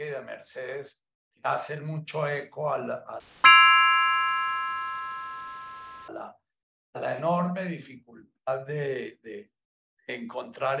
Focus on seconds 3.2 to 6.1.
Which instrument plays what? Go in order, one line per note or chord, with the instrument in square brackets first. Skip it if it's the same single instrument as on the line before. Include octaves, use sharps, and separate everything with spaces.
[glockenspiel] C6 E6 G#6 C7 D7 F7